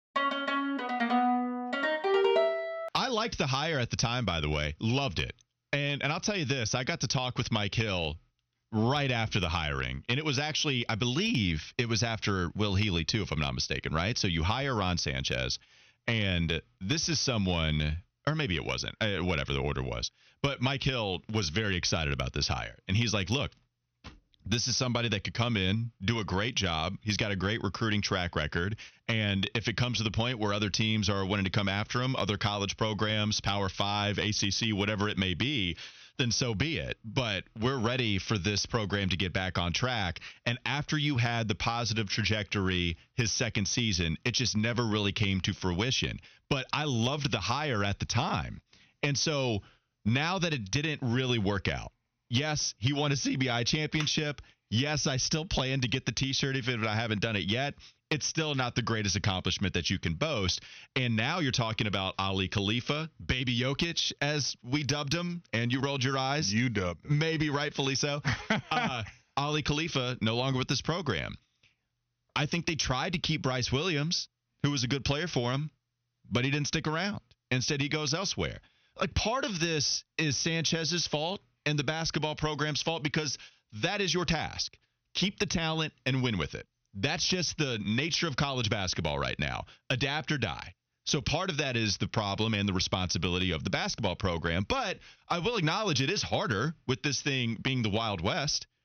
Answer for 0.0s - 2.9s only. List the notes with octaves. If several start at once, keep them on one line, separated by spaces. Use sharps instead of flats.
C#4
C#4
C#4
B3
B3
A#3
B3
C#4
D#4
G4
A#4
A#4
E5